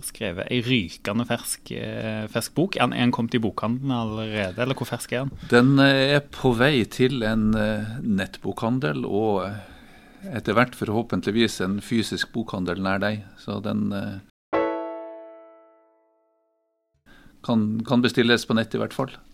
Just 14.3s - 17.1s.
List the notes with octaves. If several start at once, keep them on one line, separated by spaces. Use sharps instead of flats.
E4 A4 B4 C#5 E5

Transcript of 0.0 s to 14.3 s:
skrevet ei rykende fersk, eh, fersk bok. Er den- kommet i bokhandelen allerede, eller hvor fersk er den? Den eh, er på vei til en nettbokhandel og etter hvert forhåpentligvis en fysisk bokhandel nær deg. Så den